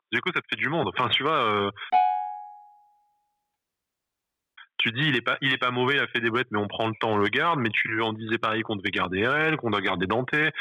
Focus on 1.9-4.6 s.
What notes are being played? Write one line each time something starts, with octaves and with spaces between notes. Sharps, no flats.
F#5 G#5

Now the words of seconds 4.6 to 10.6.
tu dis, il est pas, il est pas mauvais, il a fait des boîtes, mais on prend le temps, on le garde. Mais tu en disais pareil qu'on devait garder RL, qu'on doit garder Dante.